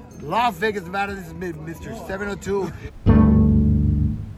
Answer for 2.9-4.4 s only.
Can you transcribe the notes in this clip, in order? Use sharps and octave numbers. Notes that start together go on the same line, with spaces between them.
G#1 D2 G2 A3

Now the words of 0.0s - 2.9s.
Las Vegas, Nevada. This oh has been Mr. 702,